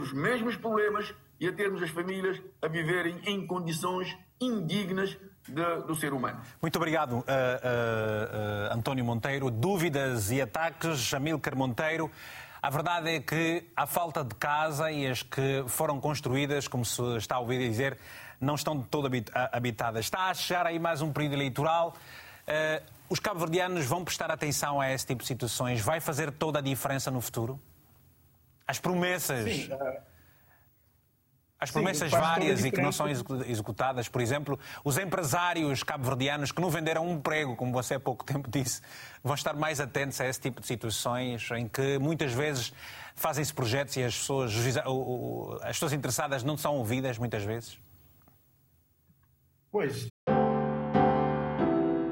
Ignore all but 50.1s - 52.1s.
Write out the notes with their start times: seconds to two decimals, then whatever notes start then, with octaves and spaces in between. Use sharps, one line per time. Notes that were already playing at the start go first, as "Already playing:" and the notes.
50.27 D2 D3 A3 C4 G4
50.94 D2 D3 A3 C4 G4
51.59 C2 C3 E3 B3 E4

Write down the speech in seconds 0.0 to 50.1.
os mesmos problemas e a termos as famílias a viverem em condições indignas de, do ser humano. Muito obrigado, uh, uh, uh, António Monteiro. Dúvidas e ataques, Amílcar Monteiro. A verdade é que a falta de casa e as que foram construídas, como se está a ouvir dizer, não estão de todo habitadas. Está a chegar aí mais um período eleitoral. Os cabo-verdianos vão prestar atenção a esse tipo de situações? Vai fazer toda a diferença no futuro? As promessas. Sim, uh... As promessas Sim, várias e que não são executadas, por exemplo, os empresários cabo-verdianos que não venderam um emprego, como você há pouco tempo disse, vão estar mais atentos a esse tipo de situações em que muitas vezes fazem-se projetos e as pessoas, as pessoas interessadas não são ouvidas, muitas vezes? Pois,